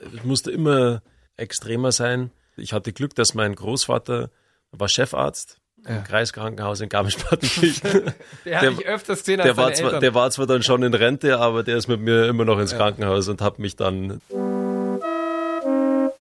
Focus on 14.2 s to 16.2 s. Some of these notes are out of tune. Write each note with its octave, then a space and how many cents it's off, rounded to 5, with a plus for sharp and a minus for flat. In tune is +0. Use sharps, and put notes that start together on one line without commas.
G3 +0 B3 +0
E4 +15 D#5 +45
C4 +45 D#4 +0